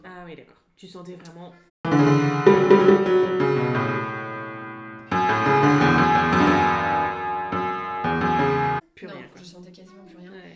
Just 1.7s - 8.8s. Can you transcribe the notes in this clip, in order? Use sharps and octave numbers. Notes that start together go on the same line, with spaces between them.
E3
D3
C#3
D3
G3
F#3
G3
F#3
G3
F#3
F#3
C#3
B2
A2
F#2
A2
C#3
D3
E2
F#2
E2
F#2
G2
F#2
F#2
E2
F#2
C#3